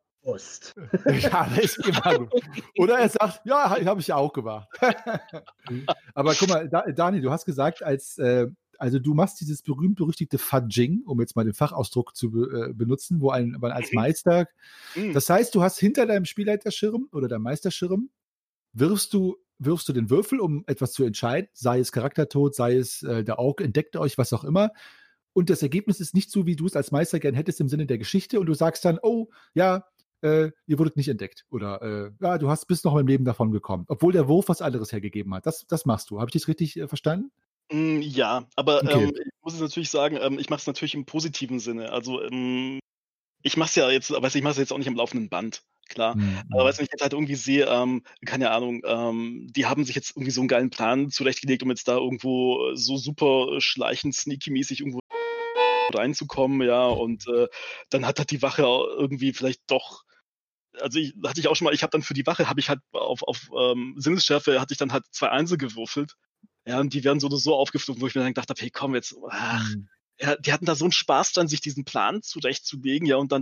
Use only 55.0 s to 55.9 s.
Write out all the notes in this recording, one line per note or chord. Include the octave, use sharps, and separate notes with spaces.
A#4
B4 A5